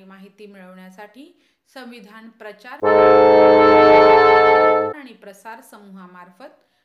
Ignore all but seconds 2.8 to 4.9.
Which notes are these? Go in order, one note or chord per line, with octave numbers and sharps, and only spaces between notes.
G#2 A4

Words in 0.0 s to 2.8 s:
माहिती मिळवण्यासाठी संविधान प्रचार